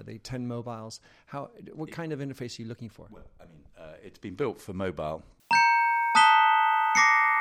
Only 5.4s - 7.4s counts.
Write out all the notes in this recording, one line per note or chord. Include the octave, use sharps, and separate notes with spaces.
A#5 G6 C#7
A5 D#6 F#6 B6 E7 G7
D6 A#6 C7 C#7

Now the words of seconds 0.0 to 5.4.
Are they 10 mobiles? How, what kind of interface are you looking for? Well, I mean, uh, it's been built for mobile